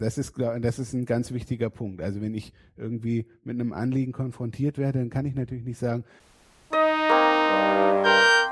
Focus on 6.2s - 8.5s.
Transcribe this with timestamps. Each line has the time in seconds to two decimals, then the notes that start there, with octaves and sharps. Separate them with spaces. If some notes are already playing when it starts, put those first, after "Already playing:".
6.73 D#4 D#5
7.09 A#3 C4
7.49 G2
8.05 A#4 G5 C6 G6